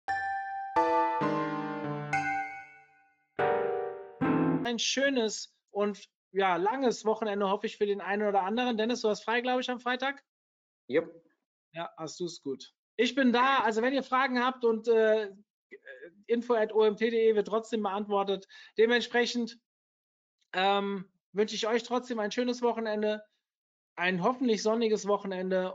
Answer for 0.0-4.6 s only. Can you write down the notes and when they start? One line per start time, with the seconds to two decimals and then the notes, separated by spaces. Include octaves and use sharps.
0.08 G5 A6
0.76 E4 B4 E5 A5 D6
1.21 D#3 G#3 D4 C6
1.84 D3
2.13 G5 F#6 C7 C#7 D#7 E7
3.39 G4 G#4 A#4 B4 D5 F#5
4.21 E3 C4 C#4 D#4 F4 A4